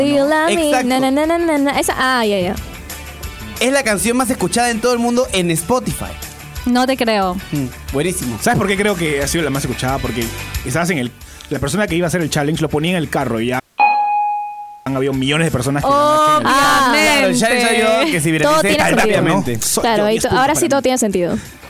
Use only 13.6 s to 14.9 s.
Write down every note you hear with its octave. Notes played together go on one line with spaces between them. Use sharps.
G#5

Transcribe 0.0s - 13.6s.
Do you love me? Exacto. Na, na, na, na, na, na. Esa, ah, ya, ya. Es la canción más escuchada en todo el mundo en Spotify. No te creo. Mm, buenísimo. ¿Sabes por qué creo que ha sido la más escuchada? Porque estabas en el. La persona que iba a hacer el challenge lo ponía en el carro y ya